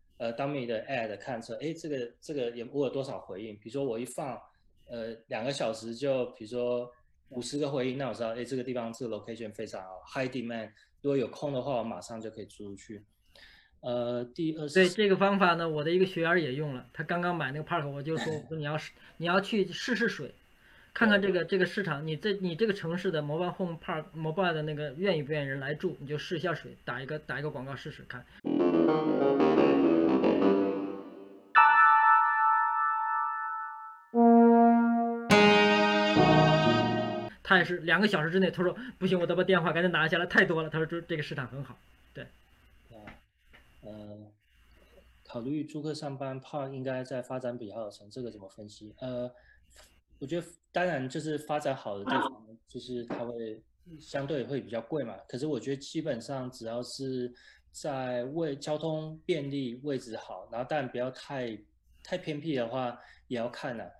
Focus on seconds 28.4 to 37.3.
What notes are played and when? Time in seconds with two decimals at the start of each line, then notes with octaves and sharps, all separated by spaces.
28.44 E1
28.59 F2
28.72 E2
28.88 D#3
29.06 G#1
29.21 C#3
29.39 D#2
29.56 C#2
29.82 E2
30.07 C2
30.22 F#1
30.41 G2
31.55 A5 A#5 D6 E6 F#6 A6
34.14 A#3
35.31 G#3 D#4
36.16 B1 D#3 F#4
36.64 A#2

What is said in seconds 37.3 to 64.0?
他也是两个小时之内，他说不行，我得把电话赶紧拿下来，太多了。他说这这个市场很好，对。啊，呃，考虑租客上班 park 应该在发展比较好城，这个怎么分析？呃，我觉得当然就是发展好的地方，就是它会相对会比较贵嘛。可是我觉得基本上只要是。在位交通便利、位置好，然后但不要太太偏僻的话，也要看呢，